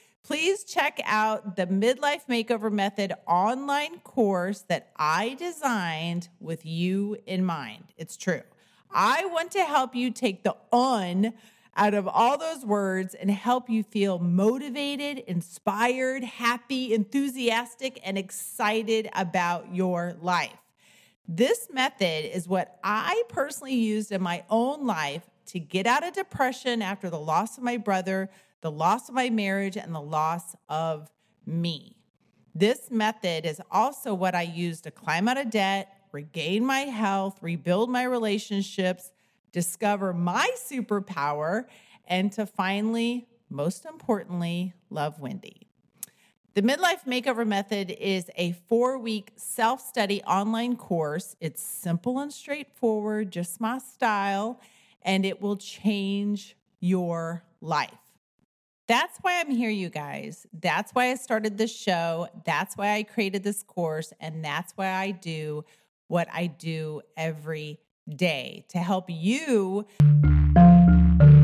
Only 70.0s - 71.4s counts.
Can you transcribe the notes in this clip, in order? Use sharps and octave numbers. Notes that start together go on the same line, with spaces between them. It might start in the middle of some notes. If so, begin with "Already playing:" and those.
Already playing: D3
D2
F3
D2
D3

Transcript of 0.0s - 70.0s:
Please check out the Midlife Makeover Method online course that I designed with you in mind. It's true. I want to help you take the un out of all those words and help you feel motivated, inspired, happy, enthusiastic, and excited about your life. This method is what I personally used in my own life to get out of depression after the loss of my brother, the loss of my marriage, and the loss of me. This method is also what I use to climb out of debt, regain my health, rebuild my relationships, discover my superpower, and to finally, most importantly, love Wendy. The Midlife Makeover Method is a four week self study online course. It's simple and straightforward, just my style, and it will change your life. That's why I'm here, you guys. That's why I started this show. That's why I created this course. And that's why I do what I do every day to help you